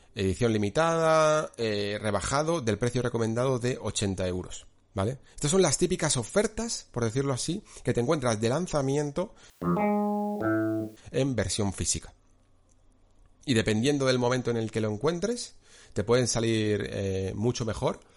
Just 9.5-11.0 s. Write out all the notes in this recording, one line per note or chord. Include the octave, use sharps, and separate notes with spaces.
F2
G#3
A2